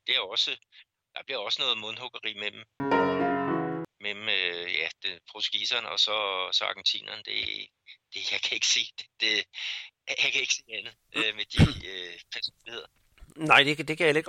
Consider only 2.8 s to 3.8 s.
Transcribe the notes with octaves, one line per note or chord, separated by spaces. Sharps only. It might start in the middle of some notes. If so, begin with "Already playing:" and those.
Already playing: C#3
F#2 A#4
C#3 F4
E3 F#4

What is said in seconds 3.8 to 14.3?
mellem øh, ja, det, portugiserne og så, så argentinerne. Det, det, jeg kan ikke se det. det jeg kan ikke se andet øh, med de øh, personligheder. Nej, det, det kan jeg ikke.